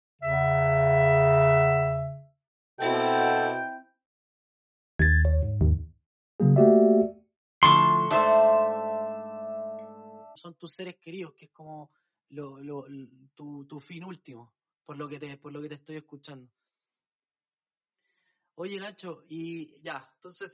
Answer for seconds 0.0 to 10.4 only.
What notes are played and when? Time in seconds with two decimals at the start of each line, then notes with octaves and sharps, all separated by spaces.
0.22 E2 C#3 E5
2.80 B2 C4 E4 A4 G5
4.99 D#2 G#6 A6
5.25 C#5
5.43 G#2
5.61 D#2
6.40 C#3 F#3 A#3 G#4
6.56 A3 A#3 F#4 G4 D5 E5
7.63 A2 D3 F3 C6 C#6
8.11 G#2 A3 D4 C5 E5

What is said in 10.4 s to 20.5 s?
son tus seres queridos, que es como lo, lo, tu, tu fin último, por lo que te, por lo que te estoy escuchando. Oye Nacho, y ya, entonces